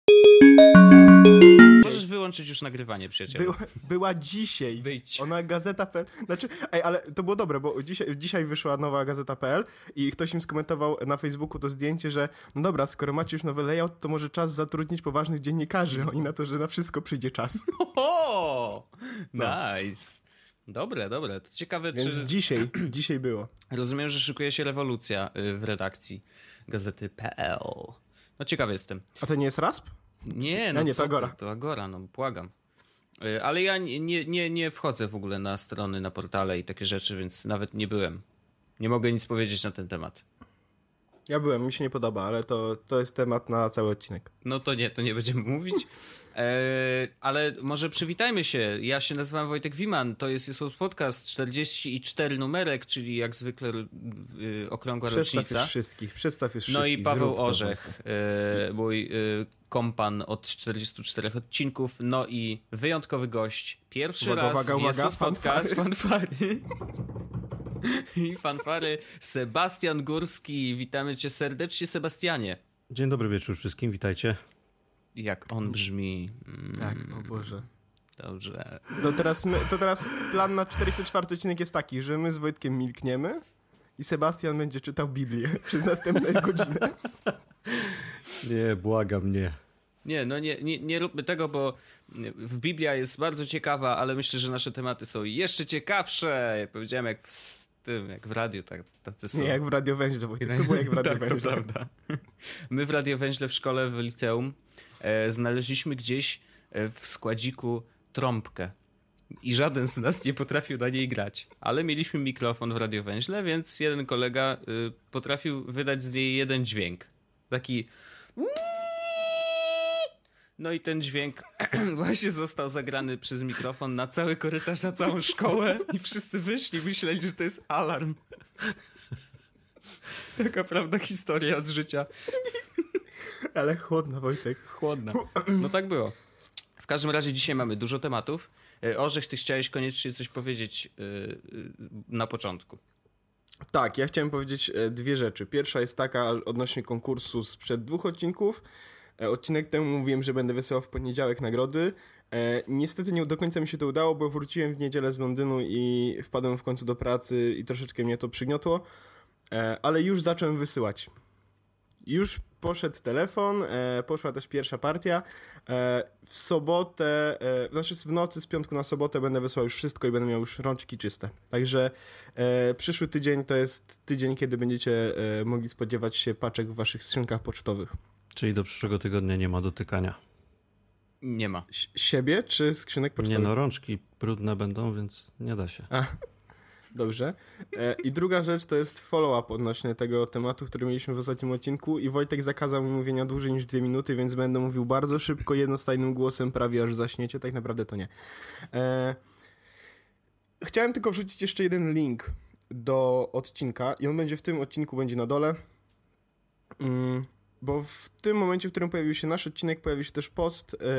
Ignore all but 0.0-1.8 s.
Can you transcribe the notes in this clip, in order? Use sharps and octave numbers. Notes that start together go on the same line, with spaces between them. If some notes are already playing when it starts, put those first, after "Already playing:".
G#4
G#4
C#4
D#5
F#3
C#4
F#3
G#4
F4
A#3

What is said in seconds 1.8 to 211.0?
możesz wyłączyć już nagrywanie, przyjacielu. Była, była dzisiaj. Wyjdź. Ona gazeta.pl. Znaczy, ej, ale to było dobre, bo dzisiaj, dzisiaj wyszła nowa gazeta.pl i ktoś im skomentował na Facebooku to zdjęcie, że no dobra, skoro macie już nowy layout, to może czas zatrudnić poważnych dziennikarzy. Oni na to, że na wszystko przyjdzie czas. O, no. nice. Dobre, dobre. To ciekawe, Więc czy... dzisiaj, dzisiaj było. Rozumiem, że szykuje się rewolucja y, w redakcji gazety.pl. No ciekawy jestem. A to nie jest RASP? Nie, no nie, to Agora. To, to Agora, no błagam. Y, ale ja nie, nie, nie wchodzę w ogóle na strony, na portale i takie rzeczy, więc nawet nie byłem. Nie mogę nic powiedzieć na ten temat. Ja byłem, mi się nie podoba, ale to, to jest temat na cały odcinek. No to nie, to nie będziemy mówić. E, ale może przywitajmy się. Ja się nazywam Wojtek Wiman, to jest Jesłos Podcast 44 numerek, czyli jak zwykle y, okrągła przedstaw rocznica. Już wszystkich, przedstaw już wszystkich. No i Paweł Orzech, e, mój e, kompan od 44 odcinków, no i wyjątkowy gość. Pierwszy uwaga, raz uwaga, uwaga, Podcast, fanfary. I fanfary Sebastian Górski. Witamy cię serdecznie, Sebastianie. Dzień dobry wieczór wszystkim, witajcie. Jak on brzmi. Mm, tak, o Boże. Dobrze. To teraz, my, to teraz plan na 404 odcinek jest taki, że my z Wojtkiem milkniemy i Sebastian będzie czytał Biblię przez następne godzinę. Nie, błagam, nie. Nie, no nie, nie, nie róbmy tego, bo w Biblia jest bardzo ciekawa, ale myślę, że nasze tematy są jeszcze ciekawsze. Jak powiedziałem, jak w tym, jak w radiu, tak, tacy są. Nie, jak w Radio Węźle, Wojtek, to było jak w Radio tak, Węźle. To prawda. My w Radio Węźle w szkole, w liceum e, znaleźliśmy gdzieś e, w składziku trąbkę. I żaden z nas nie potrafił na niej grać. Ale mieliśmy mikrofon w radiowęźle, więc jeden kolega y, potrafił wydać z niej jeden dźwięk. Taki. No i ten dźwięk właśnie został zagrany przez mikrofon na cały korytarz, na całą szkołę i wszyscy wyszli, myśleli, że to jest alarm. Taka prawda historia z życia. Ale chłodna, Wojtek. Chłodna. No tak było. W każdym razie dzisiaj mamy dużo tematów. E, Orzech, ty chciałeś koniecznie coś powiedzieć yy, na początku. Tak, ja chciałem powiedzieć dwie rzeczy. Pierwsza jest taka odnośnie konkursu sprzed dwóch odcinków. Odcinek temu mówiłem, że będę wysyłał w poniedziałek nagrody. E, niestety nie do końca mi się to udało, bo wróciłem w niedzielę z Londynu i wpadłem w końcu do pracy i troszeczkę mnie to przygniotło. E, ale już zacząłem wysyłać. Już poszedł telefon, e, poszła też pierwsza partia. E, w sobotę, e, znaczy w nocy z piątku na sobotę będę wysłał już wszystko i będę miał już rączki czyste. Także e, przyszły tydzień to jest tydzień, kiedy będziecie e, mogli spodziewać się paczek w waszych skrzynkach pocztowych. Czyli do przyszłego tygodnia nie ma dotykania. Nie ma. Siebie czy skrzynek pocztowych? Nie no, rączki brudne będą, więc nie da się. A, dobrze. E, I druga rzecz to jest follow-up odnośnie tego tematu, który mieliśmy w ostatnim odcinku i Wojtek zakazał mi mówienia dłużej niż dwie minuty, więc będę mówił bardzo szybko, jednostajnym głosem, prawie aż zaśniecie. Tak naprawdę to nie. E, chciałem tylko wrzucić jeszcze jeden link do odcinka i on będzie w tym odcinku, będzie na dole. Mm bo w tym momencie, w którym pojawił się nasz odcinek, pojawił się też post y,